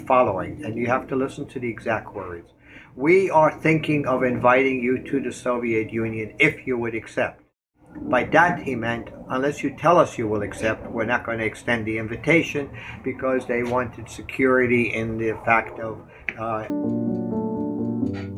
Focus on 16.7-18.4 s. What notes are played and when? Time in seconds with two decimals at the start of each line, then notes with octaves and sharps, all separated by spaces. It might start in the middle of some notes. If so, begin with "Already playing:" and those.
Already playing: F#3 A3 D4
16.83 A#2
17.07 F#3
17.31 A3
17.55 D4
17.78 A#2
18.02 G2